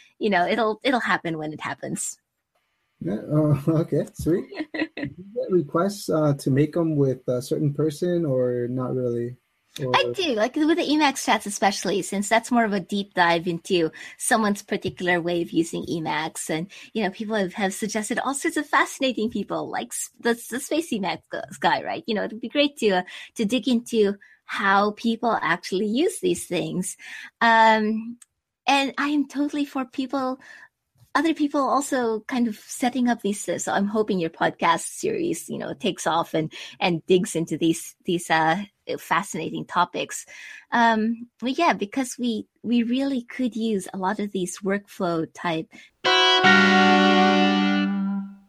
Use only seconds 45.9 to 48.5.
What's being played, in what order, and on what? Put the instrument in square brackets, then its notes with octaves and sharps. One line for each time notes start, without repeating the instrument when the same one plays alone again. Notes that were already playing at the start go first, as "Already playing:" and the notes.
[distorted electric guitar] E4 [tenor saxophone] F#4 [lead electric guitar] C5
[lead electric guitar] G3 [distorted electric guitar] D4 F5 [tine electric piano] F#5 F6 A#6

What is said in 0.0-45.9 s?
you know, it'll it'll happen when it happens. Yeah, uh, okay, sweet. Do you get requests uh, to make them with a certain person, or not really? Or, I do, like with the Emacs chats, especially since that's more of a deep dive into someone's particular way of using Emacs. And, you know, people have, have suggested all sorts of fascinating people, like the, the Spacemacs guy, right? You know, it'd be great to, uh, to dig into how people actually use these things. Um, and I am totally for people other people also kind of setting up these. So I'm hoping your podcast series, you know, takes off and and digs into these these uh, fascinating topics. Um, but yeah, because we we really could use a lot of these workflow type